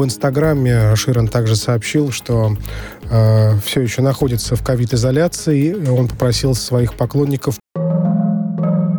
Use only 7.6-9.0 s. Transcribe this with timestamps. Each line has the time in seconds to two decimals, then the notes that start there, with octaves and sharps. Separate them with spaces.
7.76 E3
7.90 F#3
8.05 G#3
8.58 E3
8.63 F#3